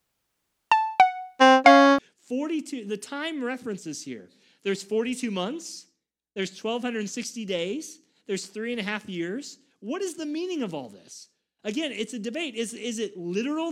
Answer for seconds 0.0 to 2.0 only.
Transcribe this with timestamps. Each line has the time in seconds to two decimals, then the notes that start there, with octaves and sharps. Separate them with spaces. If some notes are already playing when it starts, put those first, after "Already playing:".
0.72 A5
1.00 F#5
1.41 C4
1.66 C#4 F5